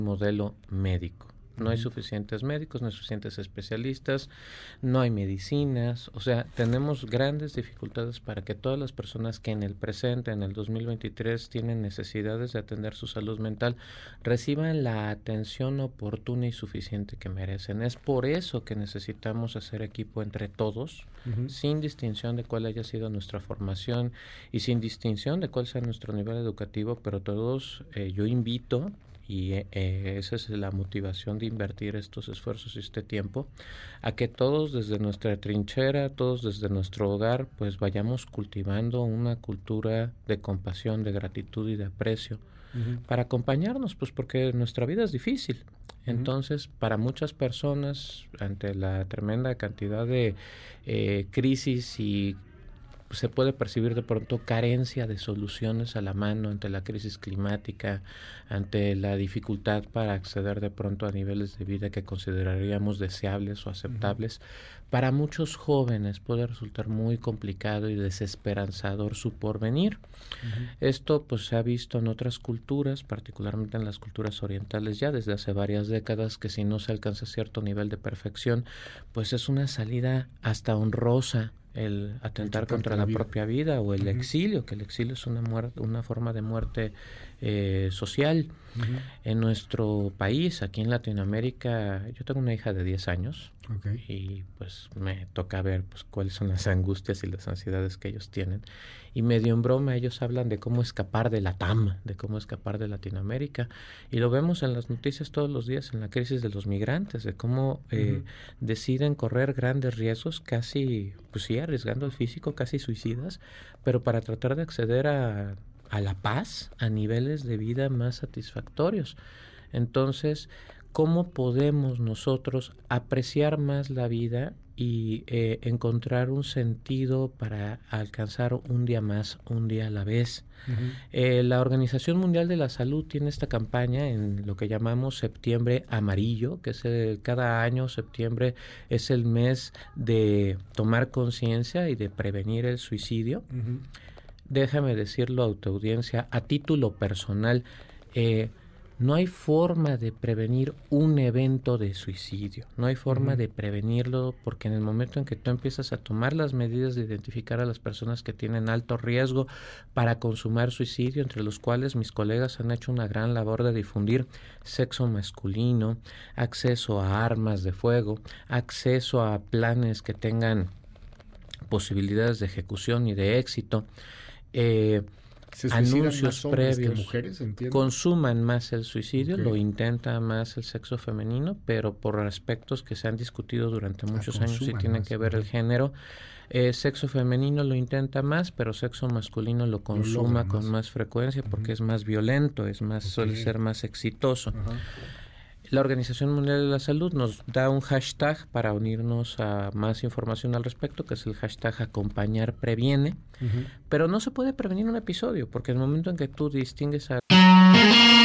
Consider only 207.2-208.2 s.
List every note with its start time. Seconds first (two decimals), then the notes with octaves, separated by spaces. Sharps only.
207.31 F#3
207.74 A#3
207.82 G#3
207.91 A#3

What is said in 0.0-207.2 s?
modelo médico. No hay suficientes médicos, no hay suficientes especialistas, no hay medicinas, o sea, tenemos grandes dificultades para que todas las personas que en el presente, en el 2023, tienen necesidades de atender su salud mental, reciban la atención oportuna y suficiente que merecen. Es por eso que necesitamos hacer equipo entre todos, sin distinción de cuál haya sido nuestra formación y sin distinción de cuál sea nuestro nivel educativo, pero todos eh, yo invito y eh, esa es la motivación de invertir estos esfuerzos y este tiempo, a que todos desde nuestra trinchera, todos desde nuestro hogar, pues vayamos cultivando una cultura de compasión, de gratitud y de aprecio para acompañarnos, pues porque nuestra vida es difícil. Entonces, para muchas personas, ante la tremenda cantidad de eh, crisis y se puede percibir de pronto carencia de soluciones a la mano ante la crisis climática, ante la dificultad para acceder de pronto a niveles de vida que consideraríamos deseables o aceptables. Para muchos jóvenes puede resultar muy complicado y desesperanzador su porvenir. Esto pues se ha visto en otras culturas, particularmente en las culturas orientales ya desde hace varias décadas que si no se alcanza cierto nivel de perfección, pues es una salida hasta honrosa el atentar contra la, propia vida o el exilio, que el exilio es una, muerte, una forma de muerte eh, social. En nuestro país, aquí en Latinoamérica, yo tengo una hija de 10 años y pues me toca ver pues cuáles son las angustias y las ansiedades que ellos tienen. Y medio en broma ellos hablan de cómo escapar de la TAM, de cómo escapar de Latinoamérica. Y lo vemos en las noticias todos los días en la crisis de los migrantes, de cómo eh, deciden correr grandes riesgos, casi, pues sí, arriesgando el físico, casi suicidas, pero para tratar de acceder a a la paz, a niveles de vida más satisfactorios. Entonces, ¿cómo podemos nosotros apreciar más la vida y eh, encontrar un sentido para alcanzar un día más, un día a la vez? Eh, la Organización Mundial de la Salud tiene esta campaña en lo que llamamos septiembre amarillo, que es cada año septiembre es el mes de tomar conciencia y de prevenir el suicidio. Déjame decirlo a tu audiencia, a título personal, eh, no hay forma de prevenir un evento de suicidio, no hay forma de prevenirlo porque en el momento en que tú empiezas a tomar las medidas de identificar a las personas que tienen alto riesgo para consumar suicidio, entre los cuales mis colegas han hecho una gran labor de difundir sexo masculino, acceso a armas de fuego, acceso a planes que tengan posibilidades de ejecución y de éxito, eh, anuncios previos mujeres, consuman más el suicidio, lo intenta más el sexo femenino, pero por aspectos que se han discutido durante muchos años y tienen que ver el género. Eh, sexo femenino lo intenta más, pero sexo masculino lo consuma con más. frecuencia porque es más violento, es más suele ser más exitoso. La Organización Mundial de la Salud nos da un hashtag para unirnos a más información al respecto, que es el hashtag acompañar previene, pero no se puede prevenir un episodio, porque en el momento en que tú distingues a